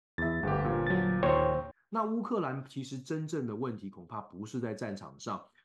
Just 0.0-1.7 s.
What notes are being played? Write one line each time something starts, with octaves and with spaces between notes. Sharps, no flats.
E2 E5 A6
G1 D2 G2 G4
A#2 F3
F#3 A6
D#2 C5 C#5 G5